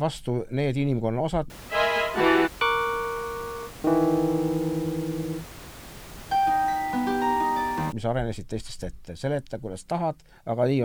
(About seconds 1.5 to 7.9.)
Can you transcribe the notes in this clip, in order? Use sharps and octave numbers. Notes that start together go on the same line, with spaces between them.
A#4 D#5 E5 G#5 B5 C6
E3 F#4 G4 A5
A#4 C#6 D6 F#6
D#3 E3
G5
D#4
B6
B3
G4
A#5
D#4
D5
D#2